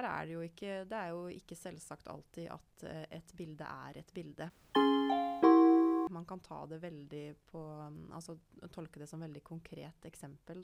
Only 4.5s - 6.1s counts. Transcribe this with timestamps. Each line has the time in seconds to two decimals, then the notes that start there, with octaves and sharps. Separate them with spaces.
4.75 C#4 G#4 G#5 C6 A6 G7
5.10 F5 G5
5.43 E4 G4 A#4 F#5 C6 C#6